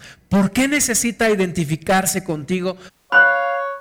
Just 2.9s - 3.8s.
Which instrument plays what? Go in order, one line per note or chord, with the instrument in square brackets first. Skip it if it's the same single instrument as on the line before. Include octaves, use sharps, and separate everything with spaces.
[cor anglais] C#5 [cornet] F5 [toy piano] B5 [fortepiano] F#6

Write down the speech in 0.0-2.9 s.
¿Por qué necesita identificarse contigo?